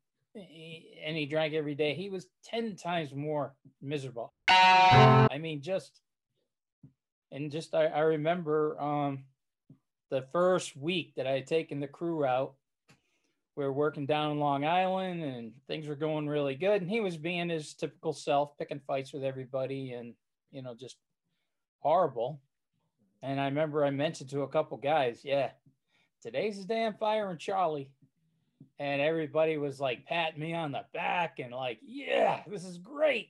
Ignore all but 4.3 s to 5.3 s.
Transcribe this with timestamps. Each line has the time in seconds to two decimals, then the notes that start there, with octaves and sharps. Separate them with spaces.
4.49 F#5 A#5
4.91 C3 A3